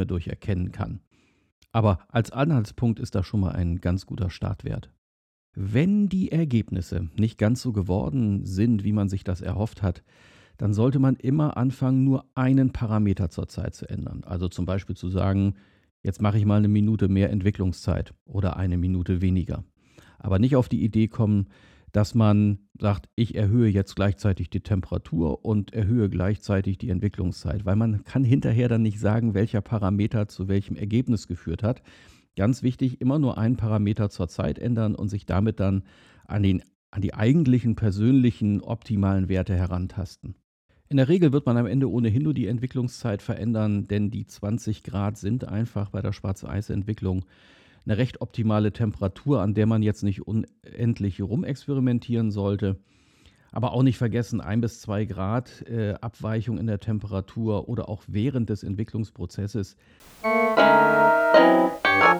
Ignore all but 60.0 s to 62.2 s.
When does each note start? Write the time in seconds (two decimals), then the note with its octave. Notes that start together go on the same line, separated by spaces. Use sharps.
60.24 A3 A#3 C#7
60.57 D3 G#3 A3 C#4 D#4 A#4 E5 B5
61.34 E3 F#3 C4 C#4 E4 D#5
61.85 G2 G4 C#5 C#7
62.01 F3 D4 A4 A#4 C#5 D5 G#5